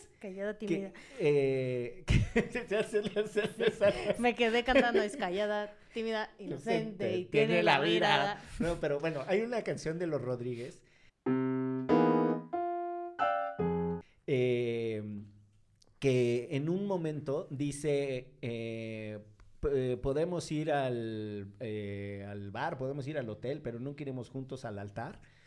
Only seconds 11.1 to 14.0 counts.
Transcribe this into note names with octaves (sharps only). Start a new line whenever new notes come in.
C3
E3 A#3 B3 D#4 G#4
F4
D5 F5 G5 E6 F#6
F2 G#4